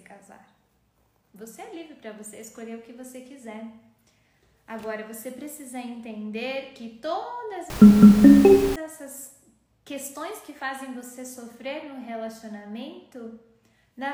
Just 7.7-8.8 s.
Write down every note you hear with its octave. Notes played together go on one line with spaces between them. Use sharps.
G#3
G#3
C#4
G4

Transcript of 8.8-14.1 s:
essas questões que fazem você sofrer no relacionamento na